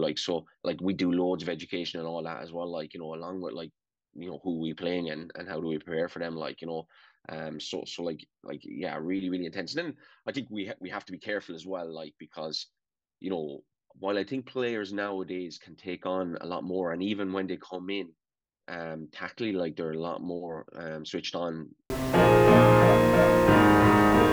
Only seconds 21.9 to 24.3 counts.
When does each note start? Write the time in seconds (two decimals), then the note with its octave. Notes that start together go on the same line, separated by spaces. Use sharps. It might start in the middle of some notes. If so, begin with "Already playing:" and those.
Already playing: C3
22.13 A#2 F3 A#3 D#4 G#4
22.47 A#2 F3 A#3 D#4 G#4
22.80 F3 A#3 D#4
23.13 F3 A#3 D#4
23.47 G#2 D#3 G3
23.80 G#2 D#3 G3
24.13 D#3 G3 A#3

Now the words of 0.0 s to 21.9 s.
Like so, like we do loads of education and all that as well. Like you know, along with like you know who we playing and and how do we prepare for them. Like you know, um, so so like like yeah, really really intense. And then I think we ha- we have to be careful as well, like because you know while I think players nowadays can take on a lot more, and even when they come in, um, tactically, like they're a lot more um, switched on